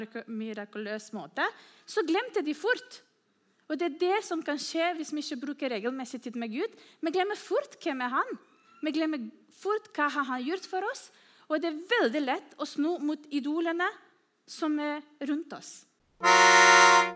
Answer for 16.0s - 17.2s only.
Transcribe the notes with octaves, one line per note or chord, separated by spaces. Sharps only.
F#3 F4 A#4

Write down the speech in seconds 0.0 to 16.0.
mirakuløs måte. Så glemte de fort. Og Det er det som kan skje hvis vi ikke bruker regelmessig tid med Gud. Vi glemmer fort hvem er han Vi glemmer fort hva han har gjort for oss. Og det er veldig lett å sno mot idolene som er rundt oss.